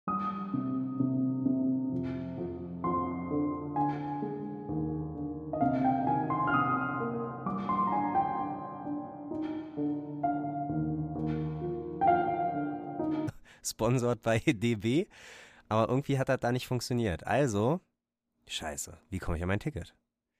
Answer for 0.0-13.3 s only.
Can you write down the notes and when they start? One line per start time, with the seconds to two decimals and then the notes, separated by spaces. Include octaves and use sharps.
0.07 G3 D#6
0.54 C3
1.00 C3
1.46 C3
1.92 F2
2.38 F2
2.84 F2 C6
3.31 D3
3.76 D3 G#5
4.22 G#3
4.69 D#2
5.15 D3
5.53 D#5
5.61 C3 F5
5.84 G5
6.07 D#3 G#5
6.30 C6
6.47 F6
6.54 C3 D#6
7.00 A#3
7.46 G3 D6
7.69 C6
7.87 A#5
7.92 D4 G#5
8.15 G5
8.39 D4
8.85 D4
9.31 D#4
9.77 D3
10.23 D3 F5
10.69 D#2
11.15 D#2
11.62 F3
12.01 G5
12.07 F3 F5
12.54 D3
12.99 D#4